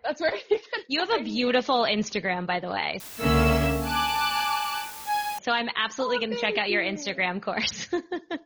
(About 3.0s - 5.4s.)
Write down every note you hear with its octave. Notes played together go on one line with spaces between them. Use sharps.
C#2 D3 A#3 C#4 E5 E6
G#5 A5 D6 F#6
G#5